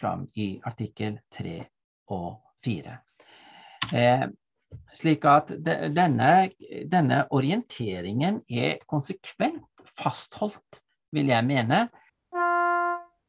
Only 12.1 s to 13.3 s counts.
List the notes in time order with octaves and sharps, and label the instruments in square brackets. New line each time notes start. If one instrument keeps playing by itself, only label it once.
[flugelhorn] F4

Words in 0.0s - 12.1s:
fram i artikkel 3 og 4. Slik at denne, denne, orienteringen er konsekvent fastholdt, vil jeg mene,